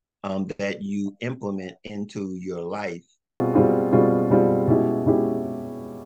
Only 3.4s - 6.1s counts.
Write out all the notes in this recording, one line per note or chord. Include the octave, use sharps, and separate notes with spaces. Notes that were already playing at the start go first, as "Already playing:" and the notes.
Already playing: B2 G3 C4 F4 G#4
B2 G3 C4 F4 G#4
B2 G3 C4 F4 G#4
B2 G3 C4 F4 G#4
B2 G#3 C#4 E4 G4
B2 G#3 C#4 E4 G4